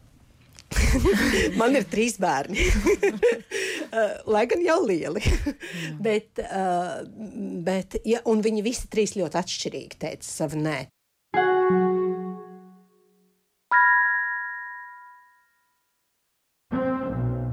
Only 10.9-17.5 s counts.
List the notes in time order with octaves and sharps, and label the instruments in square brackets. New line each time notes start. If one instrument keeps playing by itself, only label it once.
[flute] F#4 [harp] G#4 F#5
[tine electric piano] F#3
[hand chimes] B5 F6 G#6 A#6
[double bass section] C4
B1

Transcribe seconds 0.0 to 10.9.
Man ir trīs bērni, uh, lai gan jau lieli. bet, uh, bet, ja, un viņi visi trīs ļoti atšķirīgi teica savu nē.